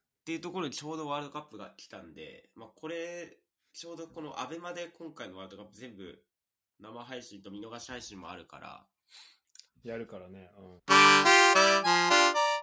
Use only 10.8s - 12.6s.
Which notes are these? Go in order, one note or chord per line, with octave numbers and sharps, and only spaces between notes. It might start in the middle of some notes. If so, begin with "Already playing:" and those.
D3 G3 D6
F4 G4
G3 E4 D5
F3 G#5
D4 F4 G4
D5 A#5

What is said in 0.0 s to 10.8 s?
ていうところにちょうどワールドカップが来たんで、まあ、これ、ちょうどこのアベマで今回のワールドカップ全部生配信と見逃し配信もあるから、やるからね。